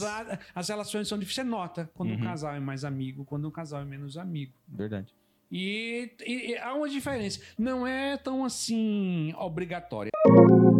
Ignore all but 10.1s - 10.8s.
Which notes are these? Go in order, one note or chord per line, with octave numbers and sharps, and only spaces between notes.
D#5
A#2 F3 G#3 C4 A#4 C#5
F4
F#4